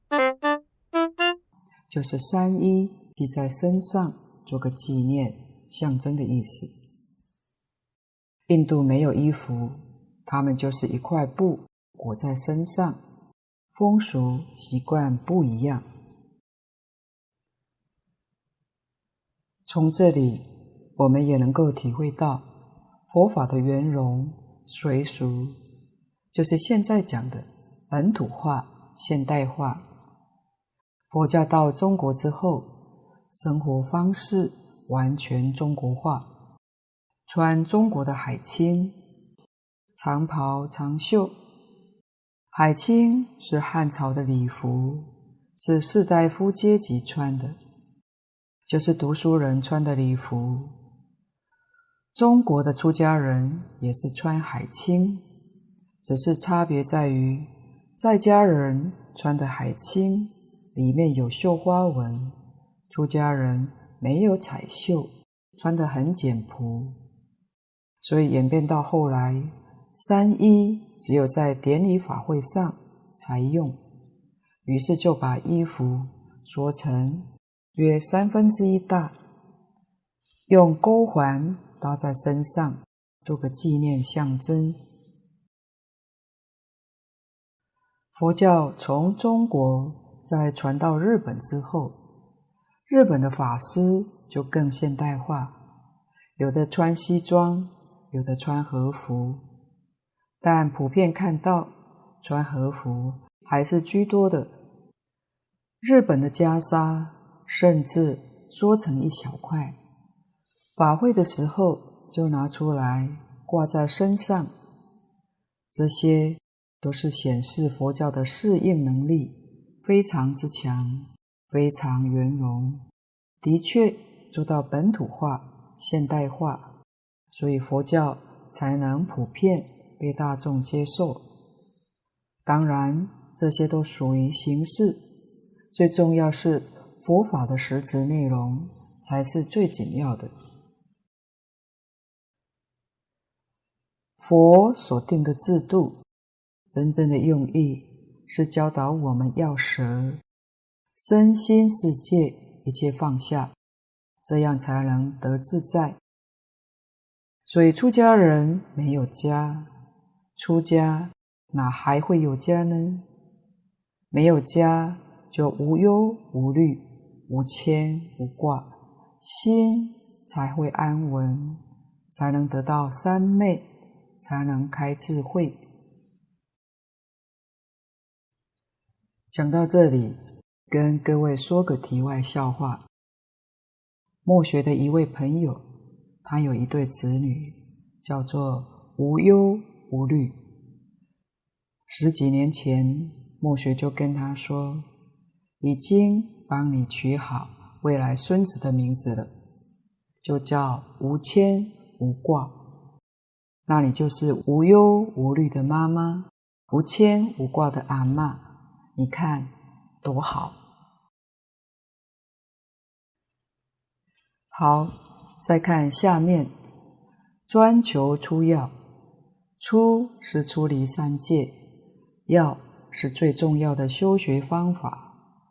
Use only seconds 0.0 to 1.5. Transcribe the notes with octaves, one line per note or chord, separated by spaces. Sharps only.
D4
C4
D4
E4
F4